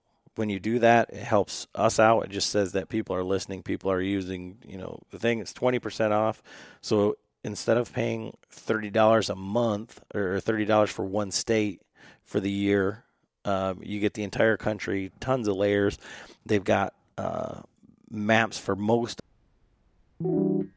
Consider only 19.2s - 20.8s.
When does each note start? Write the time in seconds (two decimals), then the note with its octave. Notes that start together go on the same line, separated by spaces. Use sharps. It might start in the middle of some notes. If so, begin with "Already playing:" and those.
20.20 E3
20.25 F#4
20.29 E4
20.33 D4
20.37 G3